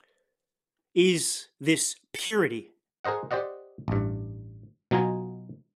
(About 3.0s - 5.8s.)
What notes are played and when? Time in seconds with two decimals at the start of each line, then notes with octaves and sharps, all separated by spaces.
3.04 G#4 A#4 C5 D#5 F#5
3.31 G4 C5 D5 D#5 F#5
3.88 A1 G2
4.91 B2 F#3 D#4 F4 G#5 A#5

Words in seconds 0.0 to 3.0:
is this purity